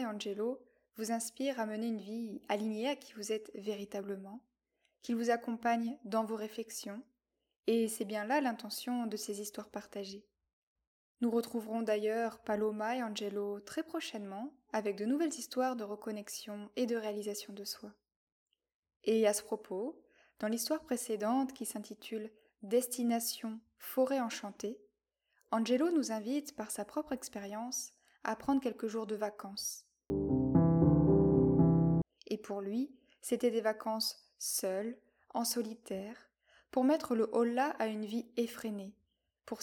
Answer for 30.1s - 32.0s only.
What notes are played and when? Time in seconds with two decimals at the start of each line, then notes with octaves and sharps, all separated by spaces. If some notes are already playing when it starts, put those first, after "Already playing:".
Already playing: D2 G3
30.29 C3
30.55 E3
30.82 D2
31.07 G3
31.33 C3
31.59 E3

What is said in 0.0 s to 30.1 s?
et Angelo vous inspirent à mener une vie alignée à qui vous êtes véritablement, qu'ils vous accompagnent dans vos réflexions, et c'est bien là l'intention de ces histoires partagées. Nous retrouverons d'ailleurs Paloma et Angelo très prochainement avec de nouvelles histoires de reconnexion et de réalisation de soi. Et à ce propos, dans l'histoire précédente qui s'intitule Destination forêt enchantée, Angelo nous invite par sa propre expérience à prendre quelques jours de vacances.